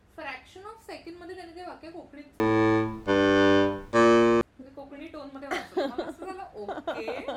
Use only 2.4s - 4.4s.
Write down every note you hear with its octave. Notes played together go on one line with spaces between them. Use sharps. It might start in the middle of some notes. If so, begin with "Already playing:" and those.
Already playing: A2
G2
A#2